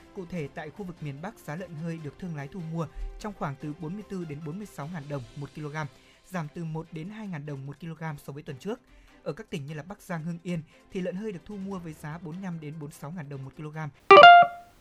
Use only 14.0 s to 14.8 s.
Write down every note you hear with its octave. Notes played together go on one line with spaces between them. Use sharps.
G4
D5
F5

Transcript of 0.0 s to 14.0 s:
Cụ thể tại khu vực miền Bắc, giá lợn hơi được thương lái thu mua trong khoảng từ 44 đến 46 000 đồng một kg, giảm từ 1 đến 2 000 đồng một kg so với tuần trước. Ở các tỉnh như là Bắc Giang, Hưng Yên thì lợn hơi được thu mua với giá 45 đến 46 000 đồng một kg,